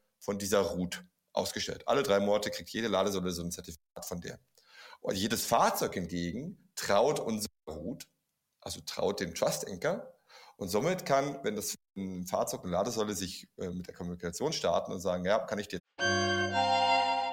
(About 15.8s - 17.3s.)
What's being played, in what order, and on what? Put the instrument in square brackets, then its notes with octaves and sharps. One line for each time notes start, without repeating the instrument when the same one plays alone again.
[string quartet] G2 C#5 G6 [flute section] F4 F5
[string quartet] C4 F5 [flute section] G5 A#5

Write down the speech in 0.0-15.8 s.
von dieser Route ausgestellt. Alle drei Monate kriegt jede Ladesäule so ein Zertifikat von der. Und jedes Fahrzeug hingegen traut unserer Route, also traut dem Trust Anchor. Und somit kann, wenn das Fahrzeug eine Ladesäule sich äh, mit der Kommunikation starten und sagen, ja, kann ich dir